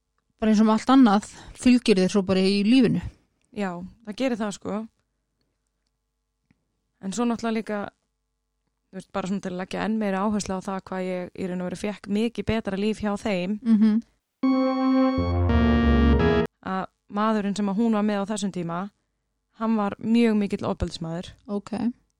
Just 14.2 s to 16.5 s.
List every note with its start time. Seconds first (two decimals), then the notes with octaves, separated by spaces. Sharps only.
14.43 C4 C#6
15.18 F2
15.49 D2 A#2 A#3
15.83 C#2
16.19 E2 A#3 E4 G#4